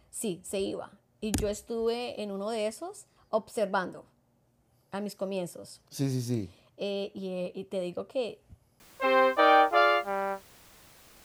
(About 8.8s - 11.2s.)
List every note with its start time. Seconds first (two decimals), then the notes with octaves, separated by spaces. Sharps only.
9.01 C4 G4 C5
9.36 D#4 A#4 D5 G5
9.70 F4 G#4 D5 F5
10.06 G3